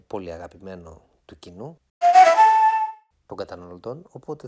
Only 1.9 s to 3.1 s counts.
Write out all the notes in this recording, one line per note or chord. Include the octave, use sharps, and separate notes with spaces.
F5
F#5
E5
A5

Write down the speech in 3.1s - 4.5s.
των καταναλωτών, οπότε